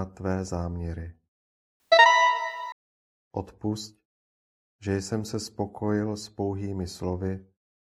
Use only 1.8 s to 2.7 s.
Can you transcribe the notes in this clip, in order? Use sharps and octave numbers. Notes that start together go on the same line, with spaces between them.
E5
A#5
B5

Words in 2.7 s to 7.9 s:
Odpusť, že jsem se spokojil s pouhými slovy